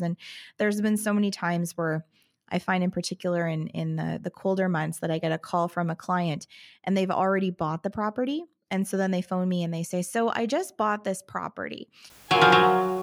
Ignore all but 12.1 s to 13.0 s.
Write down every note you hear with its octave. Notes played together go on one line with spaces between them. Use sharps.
F#3 F4 A#4 F5 G#5
F3
F#3